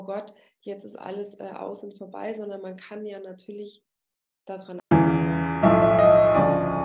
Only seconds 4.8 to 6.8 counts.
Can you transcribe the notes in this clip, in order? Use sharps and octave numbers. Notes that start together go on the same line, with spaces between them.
E2 C#3 E3
B1 A2 F3 E5
E5
D#5
D2 C#3 F3 D5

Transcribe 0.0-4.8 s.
Gott, jetzt ist alles äh, aus und vorbei, sondern man kann ja natürlich daran